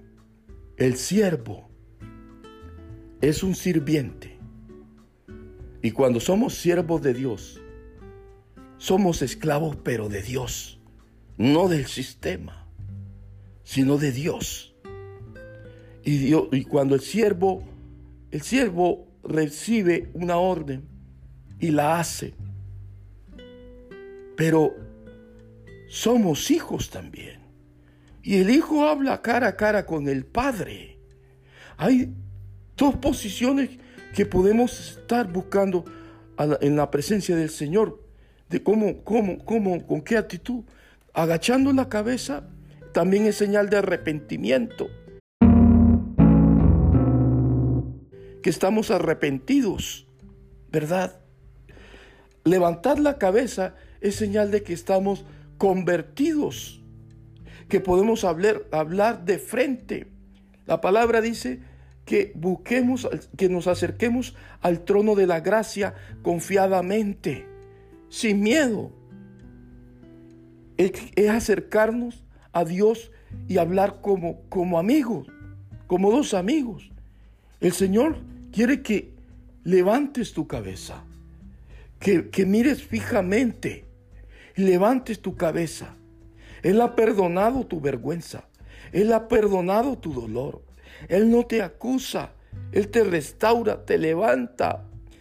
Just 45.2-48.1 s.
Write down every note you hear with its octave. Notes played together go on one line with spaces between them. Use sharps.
G#1 E2 G3 A#3
C2 E3 A3 C#4
F1 B1 E2
C#2 B2 C4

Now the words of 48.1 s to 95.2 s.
que estamos arrepentidos, ¿verdad? Levantar la cabeza es señal de que estamos convertidos, que podemos hablar, hablar de frente la palabra dice que busquemos, que nos acerquemos al trono de la gracia confiadamente, sin miedo. Es, acercarnos a Dios y hablar como, como amigos, como dos amigos. El Señor quiere que levantes tu cabeza, que, que mires fijamente, levantes tu cabeza. Él ha perdonado tu vergüenza. Él ha perdonado tu dolor. Él no te acusa. Él te restaura, te levanta.